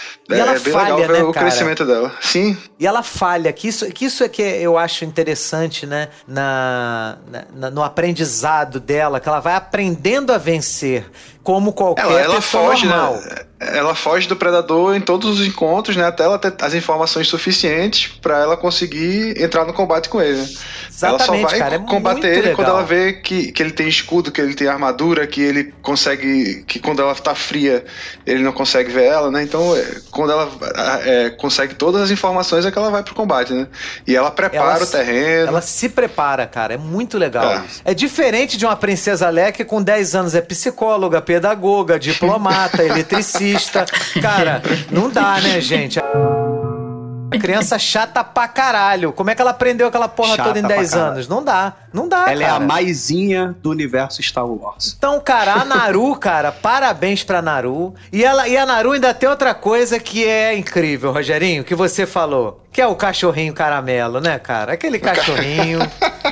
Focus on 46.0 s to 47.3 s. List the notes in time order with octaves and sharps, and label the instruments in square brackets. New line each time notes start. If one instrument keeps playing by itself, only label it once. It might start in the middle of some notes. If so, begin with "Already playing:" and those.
Already playing: [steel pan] A4 C#5 F5 G#5
[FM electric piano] C#3
B2
B2